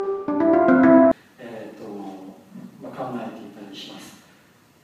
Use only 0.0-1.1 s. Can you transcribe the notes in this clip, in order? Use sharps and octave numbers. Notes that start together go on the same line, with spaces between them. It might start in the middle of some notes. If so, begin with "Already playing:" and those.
Already playing: G4
D4
E4
F4
C4
E4